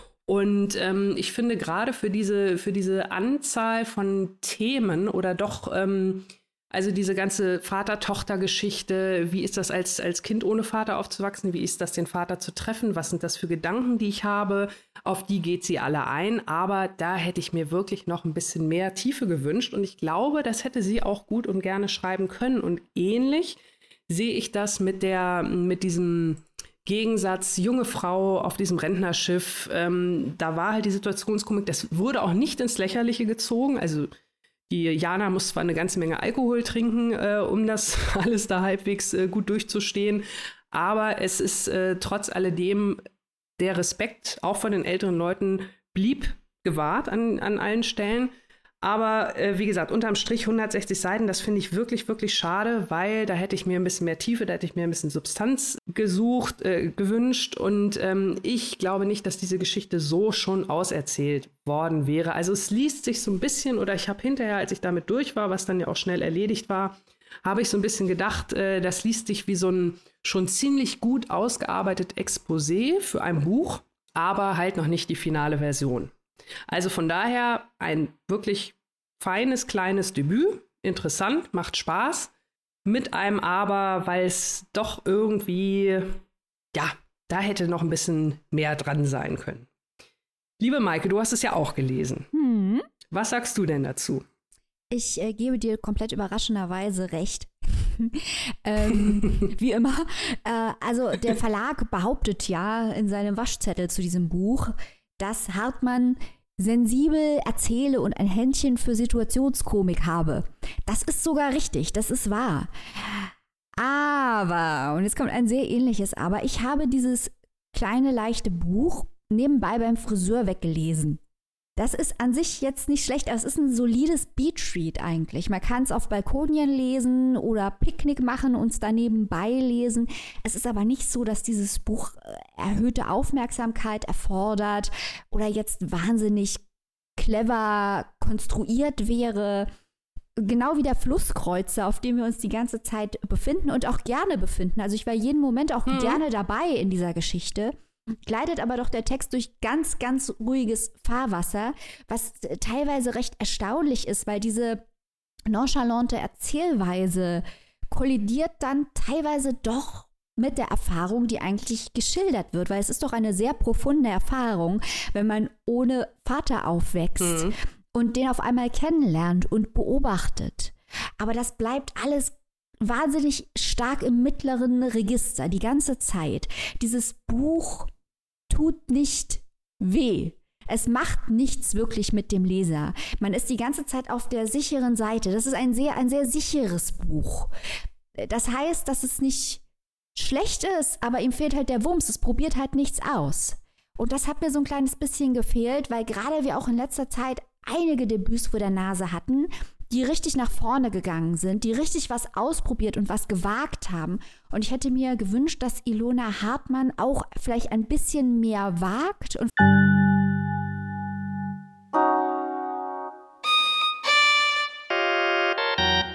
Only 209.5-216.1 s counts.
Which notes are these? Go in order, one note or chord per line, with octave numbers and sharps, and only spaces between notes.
G2 D3 G3 G#5 F#6 A6
C#4 D#4 F#4
D#6
D5
F4 G4 C#5 D#5 F5
A#4 C#5 A5 C6
E2 F#3 G5 A#5 G6 A#6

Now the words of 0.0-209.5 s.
und ähm, ich finde gerade für diese, für diese Anzahl von Themen oder doch, ähm, also diese ganze Vater-Tochter-Geschichte, wie ist das als, als Kind ohne Vater aufzuwachsen? Wie ist das, den Vater zu treffen? Was sind das für Gedanken, die ich habe? Auf die geht sie alle ein. Aber da hätte ich mir wirklich noch ein bisschen mehr Tiefe gewünscht. Und ich glaube, das hätte sie auch gut und gerne schreiben können. Und ähnlich sehe ich das mit der, mit diesem Gegensatz, junge Frau auf diesem Rentnerschiff, ähm, da war halt die Situationskomik, das wurde auch nicht ins Lächerliche gezogen. Also die Jana muss zwar eine ganze Menge Alkohol trinken, äh, um das alles da halbwegs äh, gut durchzustehen, aber es ist äh, trotz alledem der Respekt auch von den älteren Leuten blieb gewahrt an, an allen Stellen. Aber äh, wie gesagt, unterm Strich 160 Seiten, das finde ich wirklich, wirklich schade, weil da hätte ich mir ein bisschen mehr Tiefe, da hätte ich mir ein bisschen Substanz gesucht, äh, gewünscht. Und ähm, ich glaube nicht, dass diese Geschichte so schon auserzählt worden wäre. Also es liest sich so ein bisschen, oder ich habe hinterher, als ich damit durch war, was dann ja auch schnell erledigt war, habe ich so ein bisschen gedacht, äh, das liest sich wie so ein schon ziemlich gut ausgearbeitet Exposé für ein Buch, aber halt noch nicht die finale Version. Also von daher ein wirklich feines, kleines Debüt. Interessant, macht Spaß. Mit einem Aber, weil es doch irgendwie, ja, da hätte noch ein bisschen mehr dran sein können. Liebe Maike, du hast es ja auch gelesen. Hm. Was sagst du denn dazu? Ich äh, gebe dir komplett überraschenderweise recht. ähm, wie immer. Äh, also der Verlag behauptet ja in seinem Waschzettel zu diesem Buch, dass Hartmann sensibel erzähle und ein Händchen für Situationskomik habe. Das ist sogar richtig, das ist wahr. Aber, und jetzt kommt ein sehr ähnliches Aber, ich habe dieses kleine leichte Buch nebenbei beim Friseur weggelesen. Das ist an sich jetzt nicht schlecht, aber es ist ein solides Beatread eigentlich. Man kann es auf Balkonien lesen oder Picknick machen und es da nebenbei lesen. Es ist aber nicht so, dass dieses Buch äh, erhöhte Aufmerksamkeit erfordert oder jetzt wahnsinnig clever konstruiert wäre. Genau wie der Flusskreuzer, auf dem wir uns die ganze Zeit befinden und auch gerne befinden. Also ich war jeden Moment auch mhm. gerne dabei in dieser Geschichte gleitet aber doch der Text durch ganz, ganz ruhiges Fahrwasser, was teilweise recht erstaunlich ist, weil diese nonchalante Erzählweise kollidiert dann teilweise doch mit der Erfahrung, die eigentlich geschildert wird, weil es ist doch eine sehr profunde Erfahrung, wenn man ohne Vater aufwächst mhm. und den auf einmal kennenlernt und beobachtet. Aber das bleibt alles wahnsinnig stark im mittleren Register die ganze Zeit. Dieses Buch tut nicht weh. Es macht nichts wirklich mit dem Leser. Man ist die ganze Zeit auf der sicheren Seite. Das ist ein sehr, ein sehr sicheres Buch. Das heißt, dass es nicht schlecht ist, aber ihm fehlt halt der Wumms. Es probiert halt nichts aus. Und das hat mir so ein kleines bisschen gefehlt, weil gerade wir auch in letzter Zeit einige Debüts vor der Nase hatten, die richtig nach vorne gegangen sind, die richtig was ausprobiert und was gewagt haben. Und ich hätte mir gewünscht, dass Ilona Hartmann auch vielleicht ein bisschen mehr wagt und